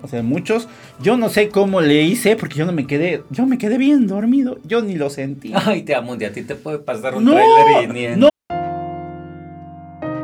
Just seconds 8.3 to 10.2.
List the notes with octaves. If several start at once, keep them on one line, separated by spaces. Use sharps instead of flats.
F2 D#3 F4 F5
C3 D#3 D#4 D#5